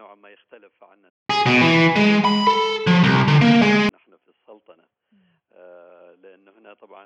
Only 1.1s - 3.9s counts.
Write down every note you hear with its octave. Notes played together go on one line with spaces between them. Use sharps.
G#4
B2
E3
G#3
B5
A4
F3
C2
D3
A#3
G#3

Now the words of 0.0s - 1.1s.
نوعا ما يختلف عنا